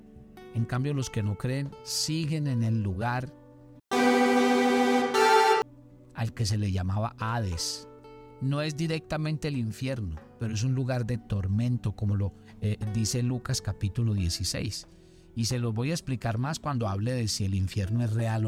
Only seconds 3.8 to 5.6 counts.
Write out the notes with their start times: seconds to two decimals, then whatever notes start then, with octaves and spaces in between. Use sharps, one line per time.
3.91 B3 G4
5.14 G4 A4 F6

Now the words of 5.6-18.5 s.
al que se le llamaba Hades. No es directamente el infierno, pero es un lugar de tormento, como lo eh, dice Lucas capítulo 16. Y se los voy a explicar más cuando hable de si el infierno es real